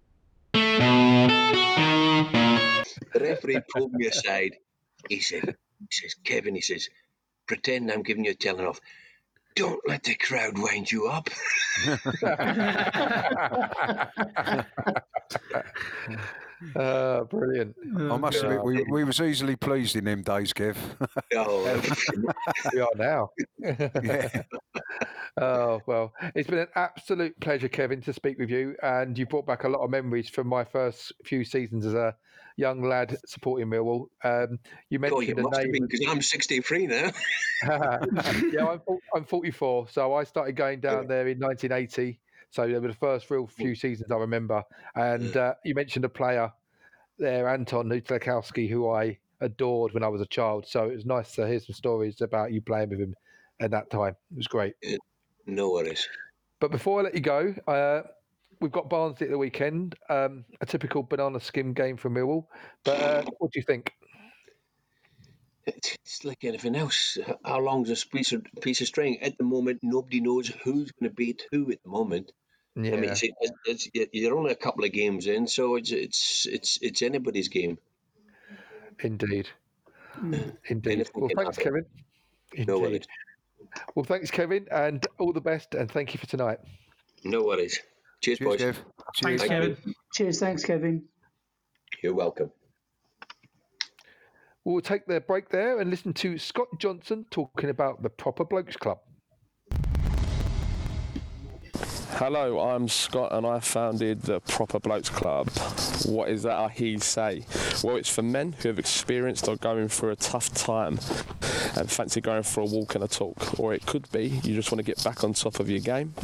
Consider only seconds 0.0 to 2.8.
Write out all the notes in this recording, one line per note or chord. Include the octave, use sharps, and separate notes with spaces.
A3
B2
A4
F#4
D#3
A#2
C#5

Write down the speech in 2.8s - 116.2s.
The referee pulled me aside. He said, he says, Kevin, he says, pretend I'm giving you a telling off. Don't let the crowd wind you up. Uh, brilliant. I must admit, we, we was easily pleased in them days, Kev. Oh, we are now. yeah. oh well, it's been an absolute pleasure, Kevin, to speak with you, and you brought back a lot of memories from my first few seasons as a young lad supporting Millwall. Um, you God, you mentioned the must name. because I'm 63 now. yeah, I'm, I'm 44, so I started going down there in 1980. So they were the first real few seasons I remember. And uh, you mentioned a player there, Anton Otulakowski, who I adored when I was a child. So it was nice to hear some stories about you playing with him at that time. It was great. No worries. But before I let you go, uh, we've got Barnsley at the weekend. Um, a typical banana skim game for Millwall. But uh, what do you think? It's like anything else. How long's a piece of, piece of string? At the moment, nobody knows who's going to beat who at the moment. I mean, Yeah. it's, it's, it's, you're only a couple of games in, so it's it's it's it's anybody's game. Indeed. Indeed. Well, thanks, happen. Kevin. No worries. Well, thanks, Kevin, and all the best, and thank you for tonight. No worries. Cheers, boys. Thanks, Thank you. Kevin. Cheers, thanks, Kevin. You're welcome. We'll take the break there and listen to Scott Johnson talking about the Proper Blokes Club. Hello, I'm Scott and I founded the Proper Blokes Club. What is that I hear say? Well, it's for men who have experienced or going through a tough time and fancy going for a walk and a talk. Or it could be you just want to get back on top of your game,